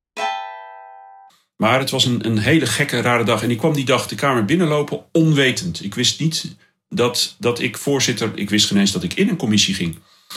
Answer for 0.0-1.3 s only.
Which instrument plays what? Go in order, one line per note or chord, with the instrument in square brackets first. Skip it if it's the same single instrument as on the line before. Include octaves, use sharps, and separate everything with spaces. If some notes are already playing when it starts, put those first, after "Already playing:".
[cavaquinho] B4 E5 G5 A5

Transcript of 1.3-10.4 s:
Maar het was een, een hele gekke, rare dag. En ik kwam die dag de Kamer binnenlopen onwetend. Ik wist niet dat, dat ik voorzitter... Ik wist geen eens dat ik in een commissie ging.